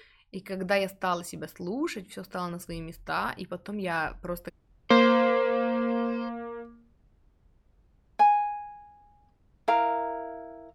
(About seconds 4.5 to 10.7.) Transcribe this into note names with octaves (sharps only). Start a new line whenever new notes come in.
A#3 C5
G#5
E4 A#4 F5 A#5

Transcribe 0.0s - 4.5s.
И когда я стала себя слушать, все стало на свои места, и потом я просто,